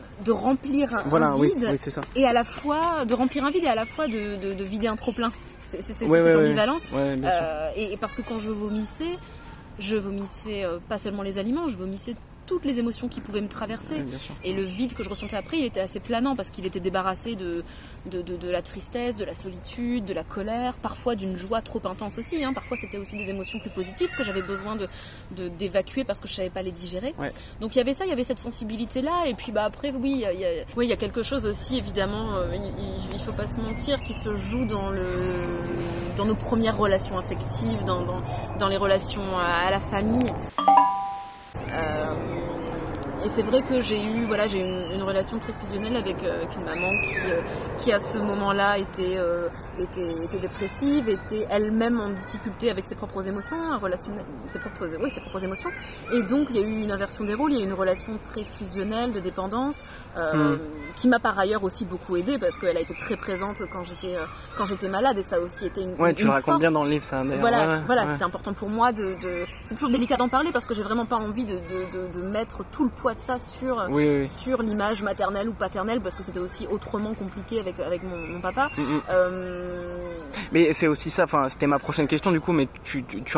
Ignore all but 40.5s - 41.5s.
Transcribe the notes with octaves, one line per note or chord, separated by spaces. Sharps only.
D6
G5
B5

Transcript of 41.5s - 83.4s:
Euh, et c'est vrai que j'ai eu, voilà, j'ai une, une, relation très fusionnelle avec, euh, une maman qui, euh, qui à ce moment-là était, euh, était, était dépressive, était elle-même en difficulté avec ses propres émotions, ses propres, oui, ses propres émotions. Et donc il y a eu une inversion des rôles, il y a eu une relation très fusionnelle de dépendance. Hmm qui m'a par ailleurs aussi beaucoup aidée parce qu'elle a été très présente quand j'étais euh, quand j'étais malade et ça a aussi été une ouais tu le racontes bien dans le livre ça voilà voilà c'était important pour moi de, de... c'est toujours délicat d'en parler parce que j'ai vraiment pas envie de, de, de, mettre tout le poids de ça sur sur l'image maternelle ou paternelle parce que c'était aussi autrement compliqué avec avec mon, mon papa mm, mm. Euh... mais c'est aussi ça enfin c'était ma prochaine question du coup mais tu, tu, tu